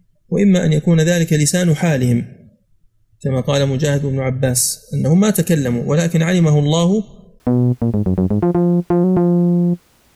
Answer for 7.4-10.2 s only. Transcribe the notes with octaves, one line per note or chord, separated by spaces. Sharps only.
B2
A#2
G#2
F#2
F#2
G#2
F3
F3
F3
F#3
F3